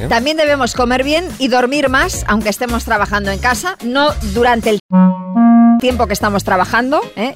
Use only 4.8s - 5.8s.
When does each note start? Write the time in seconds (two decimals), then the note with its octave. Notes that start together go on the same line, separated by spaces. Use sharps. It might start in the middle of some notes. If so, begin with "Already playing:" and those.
4.93 F#3
5.36 A#3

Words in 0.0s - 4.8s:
También debemos comer bien y dormir más, aunque estemos trabajando en casa, no durante el